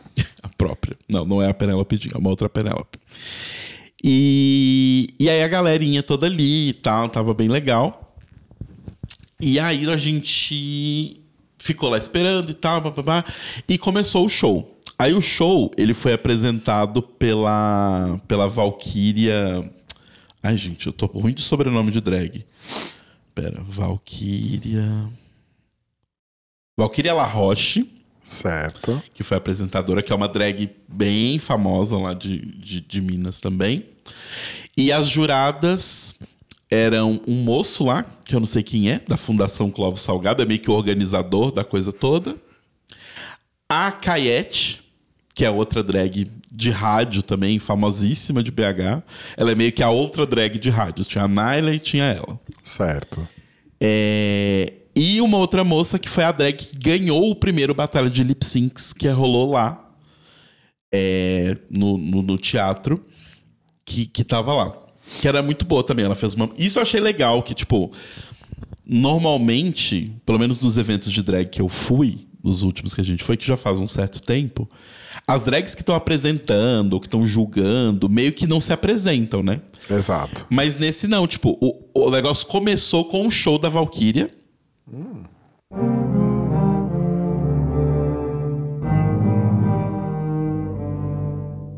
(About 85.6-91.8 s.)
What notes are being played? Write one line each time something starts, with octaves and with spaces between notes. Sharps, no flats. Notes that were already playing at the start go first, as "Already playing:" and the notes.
D2 C3 G3 A#3
F3 G#3
D#3 G3
D3 F3
D2 C3
D3
A#1 G#2 D#3
D#3 G3
D#3 G3
D#3
G#1 G2
D3